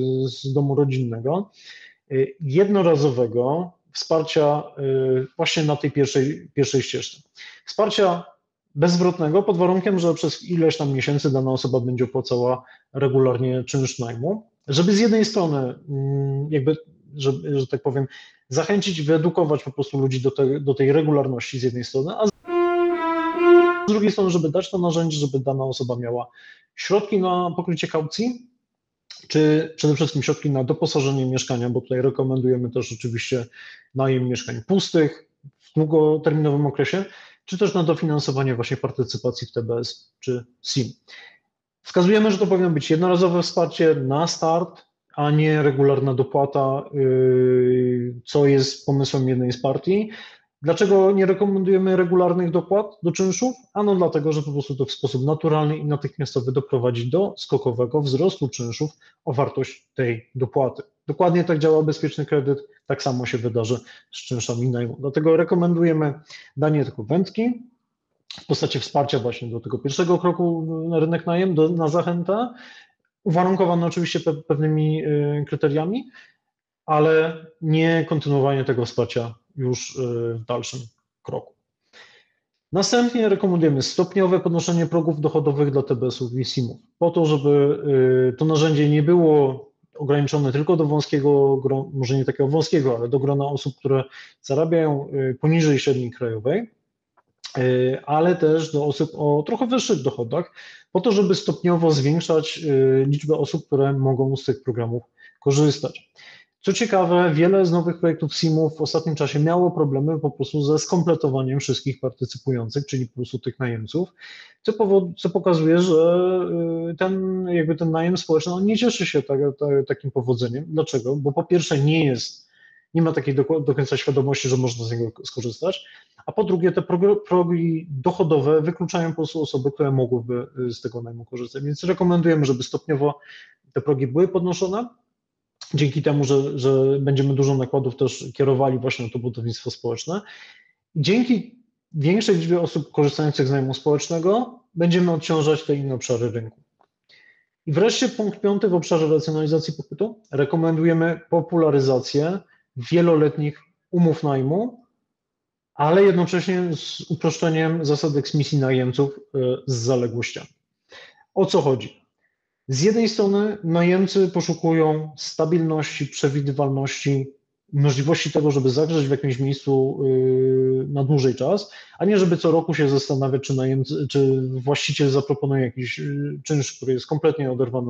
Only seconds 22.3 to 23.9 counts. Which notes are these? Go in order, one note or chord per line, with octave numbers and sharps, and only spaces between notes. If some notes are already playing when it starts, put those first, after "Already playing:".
F4
E4
F4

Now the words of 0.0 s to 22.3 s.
z domu rodzinnego, jednorazowego wsparcia właśnie na tej pierwszej, pierwszej ścieżce. Wsparcia bezzwrotnego pod warunkiem, że przez ileś tam miesięcy dana osoba będzie opłacała regularnie czynsz najmu, żeby z jednej strony mm, jakby, że, że tak powiem, zachęcić, wyedukować po prostu ludzi do, te, do tej regularności z jednej strony, a z